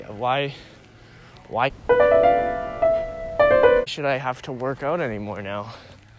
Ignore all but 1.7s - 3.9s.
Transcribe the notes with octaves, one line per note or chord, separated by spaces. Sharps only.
B4
D5
E5
F5
E5
D5
C5
B4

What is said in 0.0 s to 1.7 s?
why why